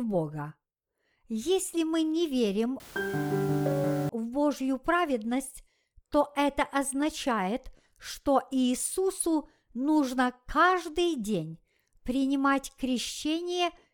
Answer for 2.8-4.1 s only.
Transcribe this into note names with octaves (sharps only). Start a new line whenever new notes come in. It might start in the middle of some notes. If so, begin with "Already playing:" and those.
G3 G6
D3
G3
D3
C#4
D3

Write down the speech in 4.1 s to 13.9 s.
в Божью праведность, то это означает, что Иисусу нужно каждый день принимать крещение